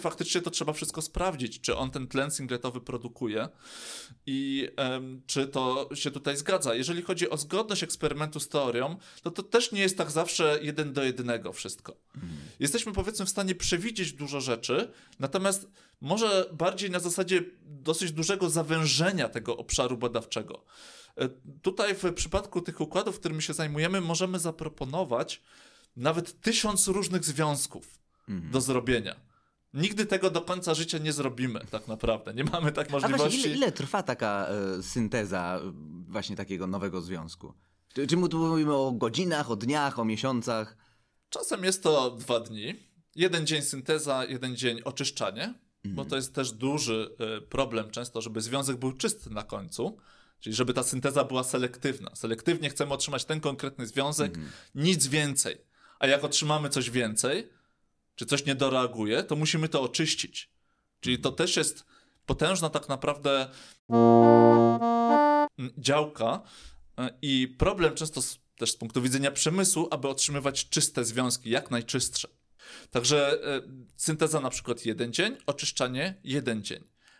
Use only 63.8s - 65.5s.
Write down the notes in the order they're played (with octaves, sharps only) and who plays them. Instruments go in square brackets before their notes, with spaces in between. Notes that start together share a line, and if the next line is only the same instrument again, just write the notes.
[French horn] A#2 [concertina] A#3
[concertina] D4
A#3
A#3
D4